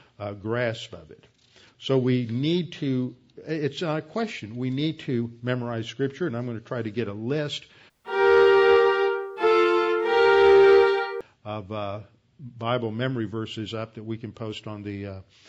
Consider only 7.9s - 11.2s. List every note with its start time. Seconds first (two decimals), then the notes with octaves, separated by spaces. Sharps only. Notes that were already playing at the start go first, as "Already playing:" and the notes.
8.09 G4 A#4
9.41 F4 A4
10.06 G4 A#4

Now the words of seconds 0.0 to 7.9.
uh, grasp of it. So we need to, it's not a question, we need to memorize Scripture, and I'm going to try to get a list